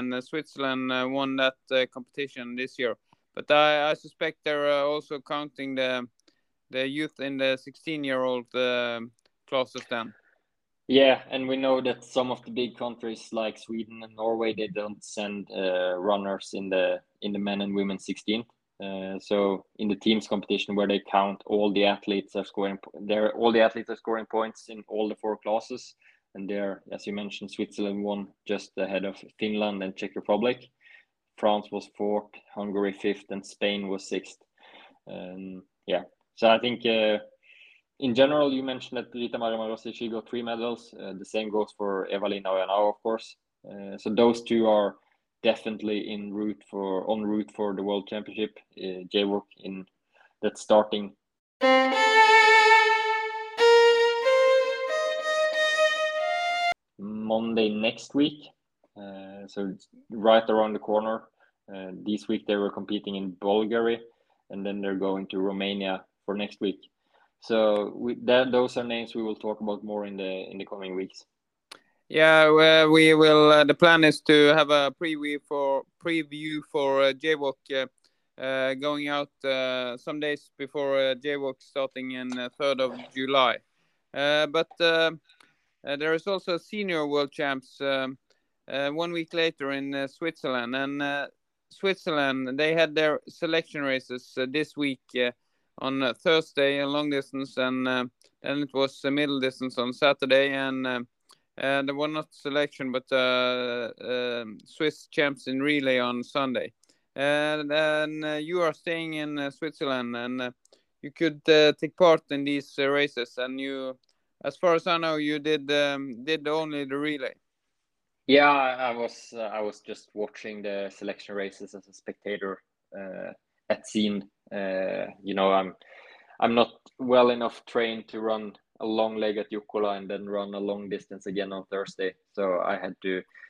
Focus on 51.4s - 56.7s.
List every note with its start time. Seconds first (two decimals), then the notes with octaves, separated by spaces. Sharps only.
51.61 C4
51.94 A4
53.57 A#4
54.23 C5
54.88 D#5
55.21 D#5
55.54 D#5
56.19 F5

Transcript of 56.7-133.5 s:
Monday next week. Uh, so right around the corner. Uh, this week they were competing in Bulgaria, and then they're going to Romania for next week. So we, that, those are names we will talk about more in the in the coming weeks. Yeah, well, we will. Uh, the plan is to have a preview for preview for uh, JWOC uh, uh, going out uh, some days before uh, JWOC starting in uh, third of July. But there is also senior world champs um, one week later in Switzerland, and Switzerland they had their selection races this week on Thursday, a long distance, and then it was a middle distance on Saturday, and uh, there were not selection, but uh, uh, Swiss champs in relay on Sunday. And, and uh, you are staying in uh, Switzerland, and uh, you could take part in these races. And you, as far as I know, you did um, did only the relay. Yeah, I was I was just watching the selection races as a spectator at scene. you know, I'm I'm not well enough trained to run a long leg at Jukola and then run a long distance again on Thursday. So I had to